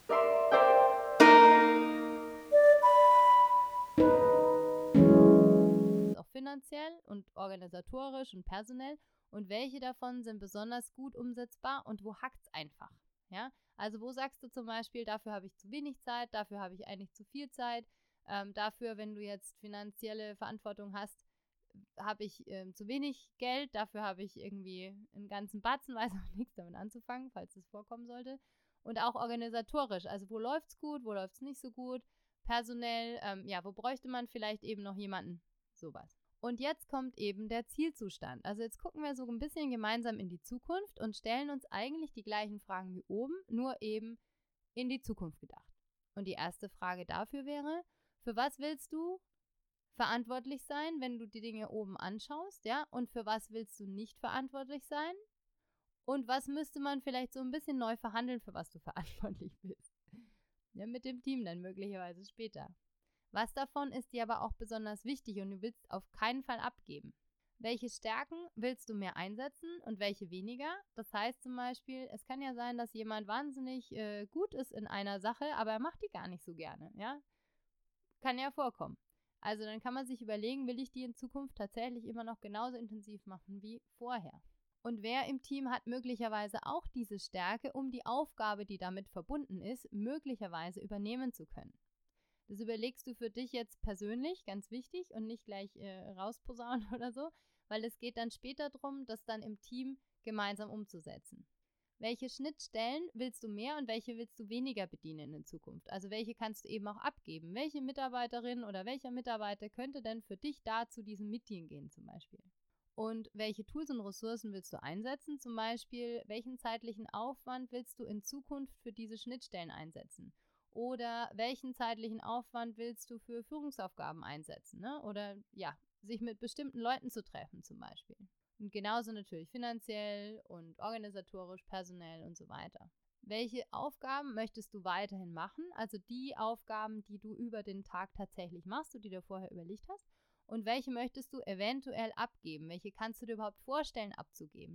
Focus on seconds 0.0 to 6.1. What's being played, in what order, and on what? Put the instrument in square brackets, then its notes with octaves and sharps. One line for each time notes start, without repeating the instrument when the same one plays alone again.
[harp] A#4 D5 E5 C6
A#4 C5 D5 E5 G5
[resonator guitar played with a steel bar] A#3 D#4 A#4
[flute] D5
B5
[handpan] D#4 B4
E3 F#3 G#3 C#4